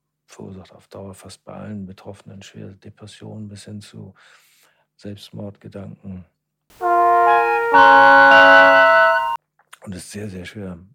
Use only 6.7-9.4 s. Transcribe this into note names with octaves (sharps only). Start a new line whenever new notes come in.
F4 A#4
G#5
C#4 A#5 C6 F#6
E5 F7